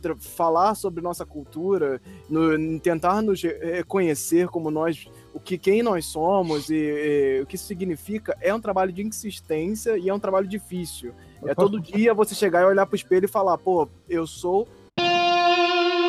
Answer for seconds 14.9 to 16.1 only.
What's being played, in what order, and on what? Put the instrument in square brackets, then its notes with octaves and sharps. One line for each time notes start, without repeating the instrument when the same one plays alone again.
[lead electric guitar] F4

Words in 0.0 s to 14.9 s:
falar sobre nossa cultura, no, tentar nos reconhecer como nós, o que quem nós somos e, e, o que isso significa, é um trabalho de insistência e é um trabalho difícil. É todo dia você chegar e olhar pro espelho e falar, pô, eu sou